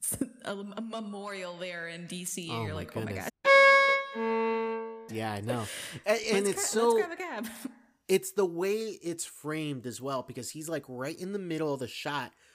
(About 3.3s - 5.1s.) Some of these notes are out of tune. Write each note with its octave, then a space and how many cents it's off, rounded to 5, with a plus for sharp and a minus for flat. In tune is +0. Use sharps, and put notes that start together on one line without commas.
C#5 -15
A3 +45